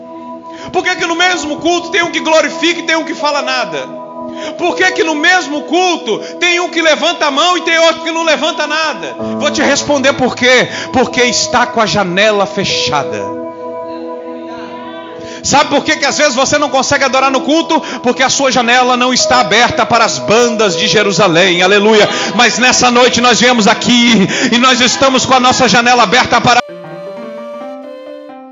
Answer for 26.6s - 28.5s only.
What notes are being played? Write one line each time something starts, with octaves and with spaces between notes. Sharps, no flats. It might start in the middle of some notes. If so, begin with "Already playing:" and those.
Already playing: D5
F3
D#3
F3 D5
G3
A#3
A3
A#3
A#3
C4
D4 C5
D4
C4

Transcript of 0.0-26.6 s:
Por que, que no mesmo culto tem um que glorifica e tem um que fala nada? Por que, que no mesmo culto tem um que levanta a mão e tem outro que não levanta nada? Vou te responder por quê? Porque está com a janela fechada. Sabe por que, que às vezes você não consegue adorar no culto? Porque a sua janela não está aberta para as bandas de Jerusalém, aleluia. Mas nessa noite nós viemos aqui e nós estamos com a nossa janela aberta para